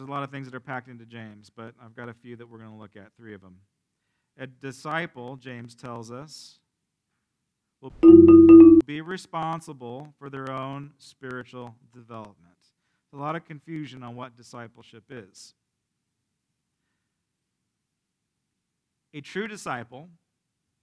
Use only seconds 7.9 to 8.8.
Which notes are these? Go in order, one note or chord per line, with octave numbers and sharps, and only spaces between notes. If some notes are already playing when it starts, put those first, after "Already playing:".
E4
F#2 C#3 F#3 A3 F4
E4
E4
D#4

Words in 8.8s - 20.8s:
be responsible for their own spiritual development. There's a lot of confusion on what discipleship is. A true disciple